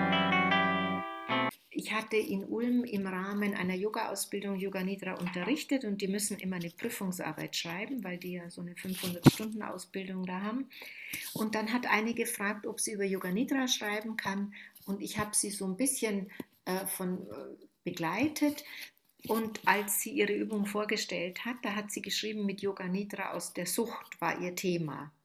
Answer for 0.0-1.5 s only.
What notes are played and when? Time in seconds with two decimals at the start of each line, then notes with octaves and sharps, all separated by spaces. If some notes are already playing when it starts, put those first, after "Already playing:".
Already playing: F#2 E3 G3 C4
0.12 E4
0.32 F#4
0.51 E4 G4
1.29 B2 A3 C4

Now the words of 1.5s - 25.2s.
Ich hatte in Ulm im Rahmen einer Yoga-Ausbildung Yoga Nidra unterrichtet und die müssen immer eine Prüfungsarbeit schreiben, weil die ja so eine 500-Stunden-Ausbildung da haben. Und dann hat eine gefragt, ob sie über Yoga Nidra schreiben kann und ich habe sie so ein bisschen äh, von äh, begleitet. Und als sie ihre Übung vorgestellt hat, da hat sie geschrieben, mit Yoga Nidra aus der Sucht war ihr Thema.